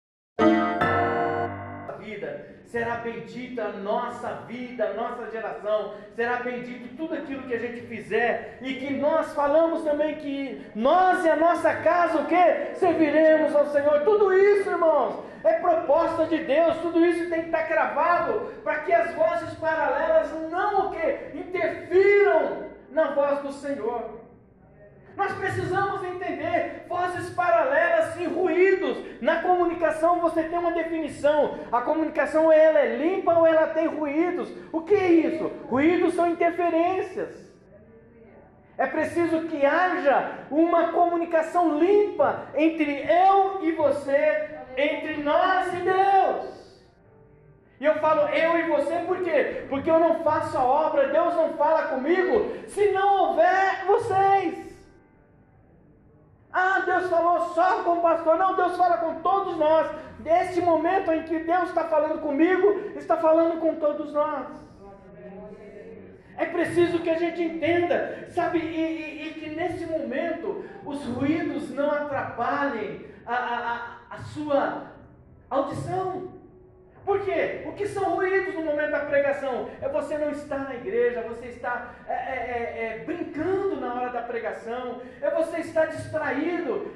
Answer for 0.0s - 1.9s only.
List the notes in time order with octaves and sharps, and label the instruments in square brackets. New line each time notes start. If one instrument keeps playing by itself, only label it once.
[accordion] F2 F5 G6 [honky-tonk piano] A3 D#4 E4
[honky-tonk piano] G1 E6 A6 [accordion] D#3 F4 F#6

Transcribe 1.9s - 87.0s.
vida será bendita a nossa vida, a nossa geração, será bendito tudo aquilo que a gente fizer e que nós falamos também que nós e a nossa casa o que serviremos ao Senhor. Tudo isso, irmãos, é proposta de Deus. Tudo isso tem que estar cravado para que as vozes paralelas não o que interfiram na voz do Senhor. Nós precisamos entender vozes paralelas e ruídos. Na comunicação você tem uma definição. A comunicação ela é limpa ou ela tem ruídos? O que é isso? Ruídos são interferências. É preciso que haja uma comunicação limpa entre eu e você, entre nós e Deus. E eu falo eu e você por quê? Porque eu não faço a obra, Deus não fala comigo se não houver vocês. Ah, Deus falou só com o pastor. Não, Deus fala com todos nós. Nesse momento em que Deus está falando comigo, está falando com todos nós. É preciso que a gente entenda, sabe, e, e, e que nesse momento os ruídos não atrapalhem a, a, a sua audição. Por quê? O que são ruídos no momento da pregação? É você não estar na igreja, você está é, é, é, é, brincando na hora da pregação, é você estar distraído,